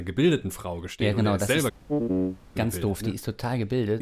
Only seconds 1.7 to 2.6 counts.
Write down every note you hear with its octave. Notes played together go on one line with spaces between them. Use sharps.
D3
A#2
F#2